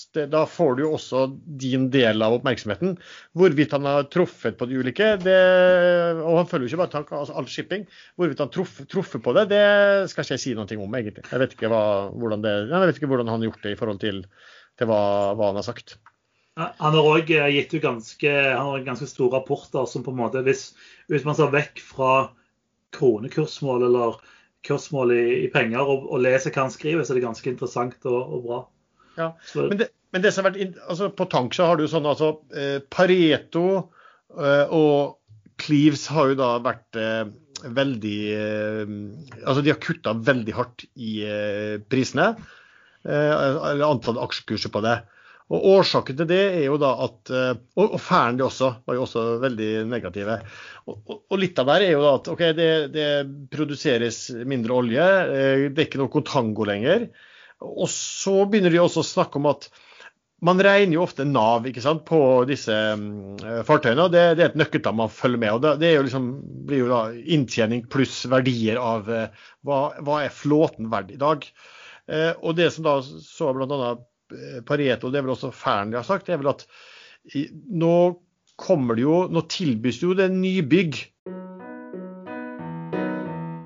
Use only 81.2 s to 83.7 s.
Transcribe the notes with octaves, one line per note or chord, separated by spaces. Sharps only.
F#3
B3 D#4
F#3
B3 D#4
E2
D#3 F#3 B3 D#4
E2